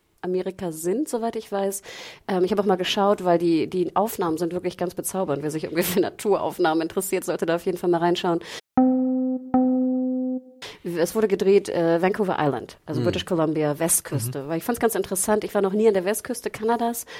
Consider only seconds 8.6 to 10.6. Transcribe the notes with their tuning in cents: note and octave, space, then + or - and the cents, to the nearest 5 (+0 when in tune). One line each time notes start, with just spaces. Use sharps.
C4 -30
C4 -40